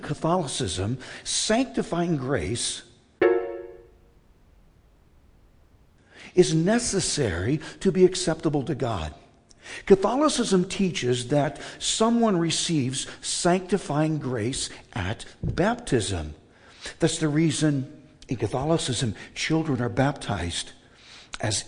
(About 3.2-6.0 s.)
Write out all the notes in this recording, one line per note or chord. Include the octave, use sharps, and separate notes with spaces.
F4 F#4 A4 A#4 C#5